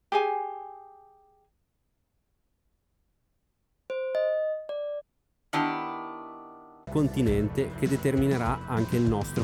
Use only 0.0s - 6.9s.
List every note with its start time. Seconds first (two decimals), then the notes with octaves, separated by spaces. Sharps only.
0.12 G4 G#4 G#5
3.90 C5
4.15 D#5
4.69 D5
5.53 D#3 B3 D4 E4 G4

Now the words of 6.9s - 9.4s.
continente che determinerà anche il nostro